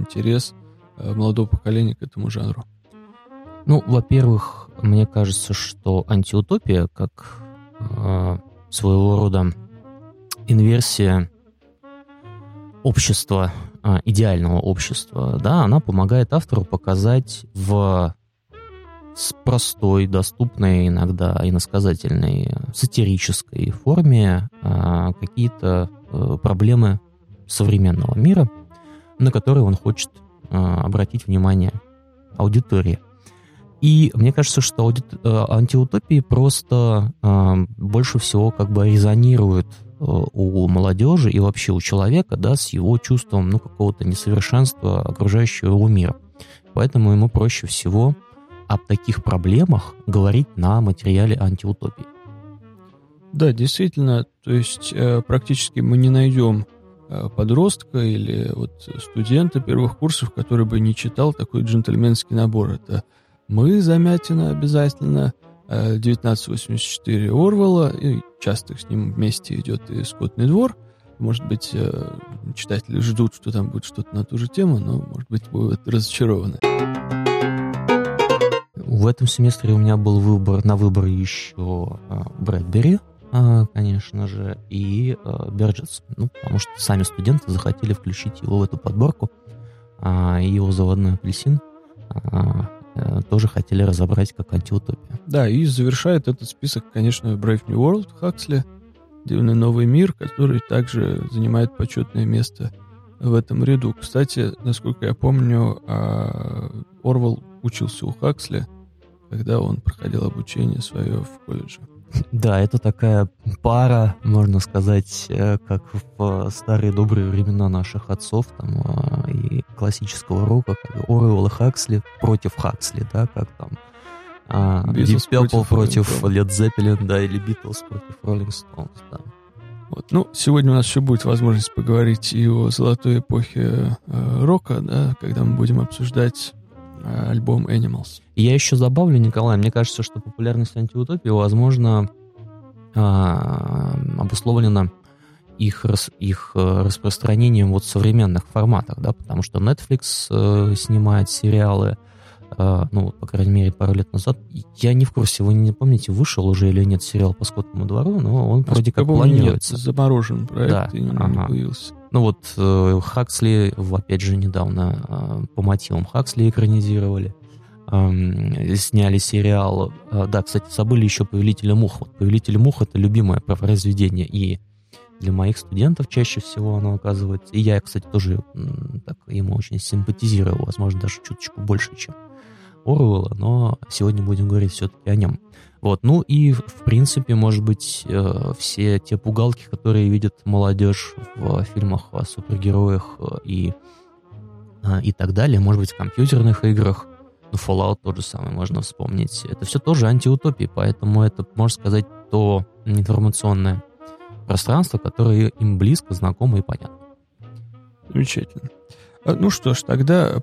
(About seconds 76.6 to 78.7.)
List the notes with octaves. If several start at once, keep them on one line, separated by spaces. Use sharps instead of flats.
C2 F#4 G#4
C3
C2
C3
C2 F#4 G#4
C3
C2
C2
B3 G#4 A#4
C#2
C#2 G#4 A#4
A#4 C5
B2
B4 C#5
A#4 C5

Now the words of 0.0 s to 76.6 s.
интерес э, молодого поколения к этому жанру? Ну, во-первых, мне кажется, что антиутопия, как э, своего рода инверсия общества, э, идеального общества, да, она помогает автору показать в с простой, доступной иногда иносказательной, сатирической форме а, какие-то а, проблемы современного мира, на которые он хочет а, обратить внимание аудитории. И мне кажется, что аудит... антиутопии просто больше всего как бы резонируют у молодежи и вообще у человека, да, с его чувством, ну, какого-то несовершенства окружающего его мира. Поэтому ему проще всего об таких проблемах говорить на материале антиутопии. Да, действительно, то есть э, практически мы не найдем э, подростка или вот студента первых курсов, который бы не читал такой джентльменский набор. Это «Мы», Замятина обязательно, э, 1984 Орвелла, и часто с ним вместе идет и «Скотный двор», может быть, э, читатели ждут, что там будет что-то на ту же тему, но, может быть, будут разочарованы.